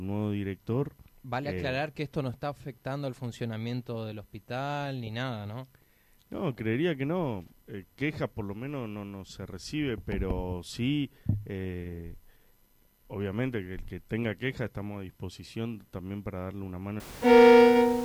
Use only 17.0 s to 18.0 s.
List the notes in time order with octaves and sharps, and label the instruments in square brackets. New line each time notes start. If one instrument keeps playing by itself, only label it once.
[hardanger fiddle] B3 A#4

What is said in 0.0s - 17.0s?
nuevo director. Vale Eh, aclarar que esto no está afectando al funcionamiento del hospital ni nada, ¿no? No, creería que no. Eh, quejas por lo menos no, no se recibe, pero sí, eh, obviamente que el que tenga queja estamos a disposición también para darle una mano